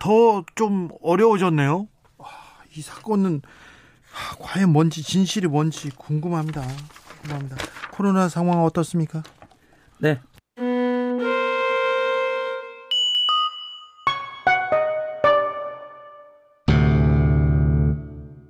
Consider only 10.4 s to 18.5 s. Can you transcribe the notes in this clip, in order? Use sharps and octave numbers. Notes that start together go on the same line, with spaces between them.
B3
A#4 C5
F#7
F#7
D#6
C#6
F#5
D#5
D5
D2 A2 C3